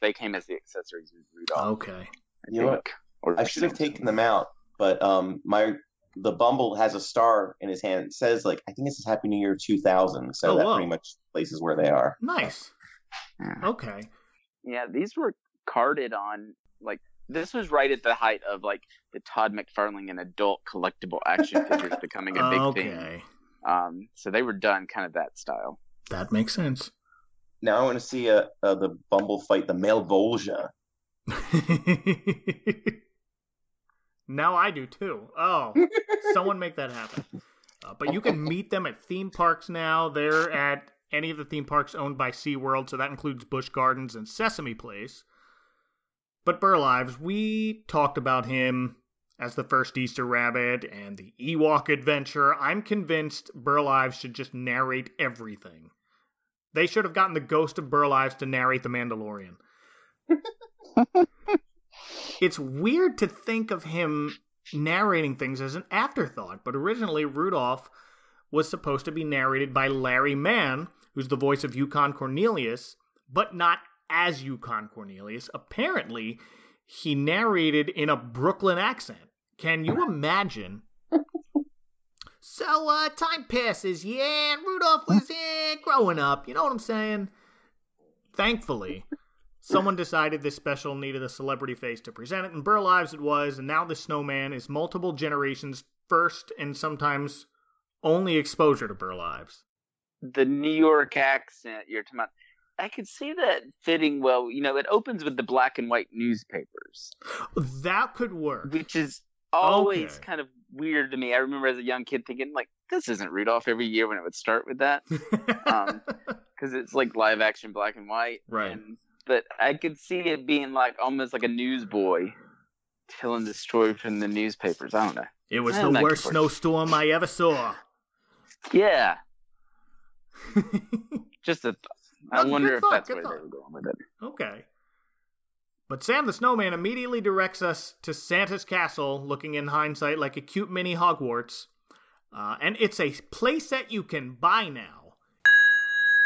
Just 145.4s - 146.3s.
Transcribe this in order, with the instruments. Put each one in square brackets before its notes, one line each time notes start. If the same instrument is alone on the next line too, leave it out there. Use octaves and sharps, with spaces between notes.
[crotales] G#6